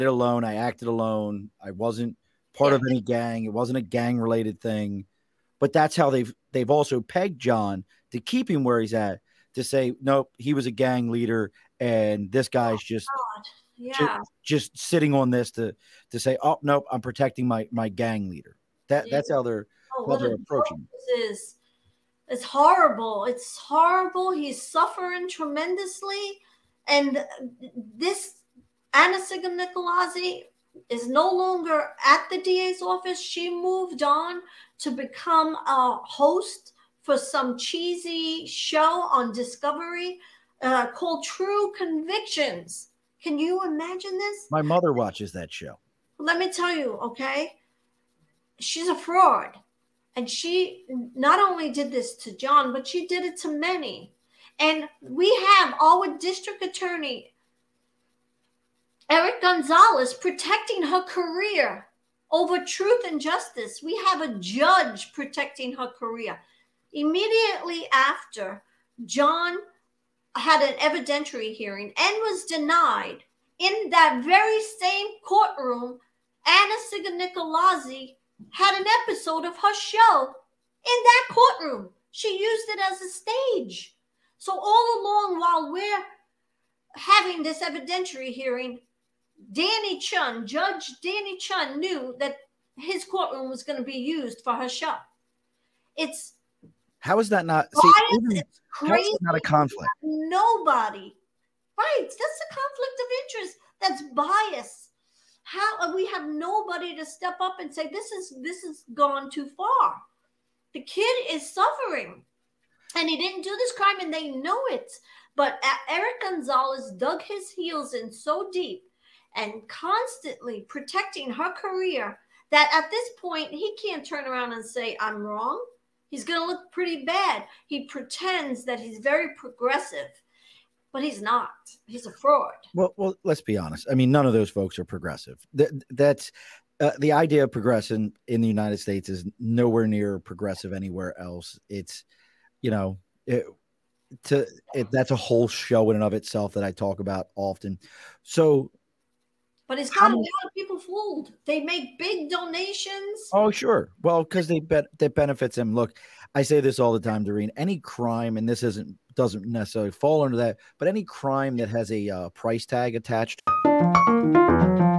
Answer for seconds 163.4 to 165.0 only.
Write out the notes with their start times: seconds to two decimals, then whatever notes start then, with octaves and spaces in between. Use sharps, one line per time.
163.47 D#6
163.65 D4
163.80 F3
163.95 C#6
164.07 A#3
164.23 D#3
164.35 F4
164.48 E2
164.61 F#3
164.79 F3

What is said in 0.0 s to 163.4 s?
it alone. I acted alone. I wasn't part yeah. of any gang. It wasn't a gang related thing. But that's how they've they've also pegged John to keep him where he's at to say nope, he was a gang leader and this guy's oh, just yeah. just, just, sitting on this to to say oh nope, I'm protecting my my gang leader. That yeah. that's how they're oh, how they're approaching. Is it's horrible. It's horrible. He's suffering tremendously, and this Anna-Sigga Nicolazzi is no longer at the DA's office. She moved on to become a host for some cheesy show on Discovery uh, called True Convictions. Can you imagine this? My mother watches that show. Let me tell you, okay? She's a fraud. And she not only did this to John, but she did it to many. And we have our district attorney Eric Gonzalez protecting her career over truth and justice. We have a judge protecting her career. Immediately after, John had an evidentiary hearing and was denied. In that very same courtroom, Anna-Sigga Nicolazzi had an episode of her show in that courtroom. She used it as a stage. So all along while we're having this evidentiary hearing, Danny Chun, Judge Danny Chun, knew that his courtroom was going to be used for her show. It's how is that not? See, even, crazy. not a conflict? Nobody, right? That's a conflict of interest. That's bias. How we have nobody to step up and say this is this has gone too far. The kid is suffering, and he didn't do this crime, and they know it. But Eric Gonzalez dug his heels in so deep and constantly protecting her career that at this point he can't turn around and say i'm wrong he's going to look pretty bad he pretends that he's very progressive but he's not he's a fraud well well let's be honest i mean none of those folks are progressive that, that's uh, the idea of progressing in the united states is nowhere near progressive anywhere else it's you know it, to it, that's a whole show in and of itself that I talk about often. So but it's got a lot of people fooled. They make big donations. Oh, sure. Well, because they bet that benefits them. Look, I say this all the time, Doreen. Any crime, and this isn't doesn't necessarily fall under that, but any crime that has a uh, price tag attached